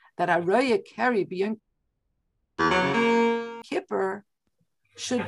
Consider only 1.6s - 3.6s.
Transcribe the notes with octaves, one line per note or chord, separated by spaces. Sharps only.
E2
F#3
C#3
A#3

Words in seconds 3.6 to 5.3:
Kippur should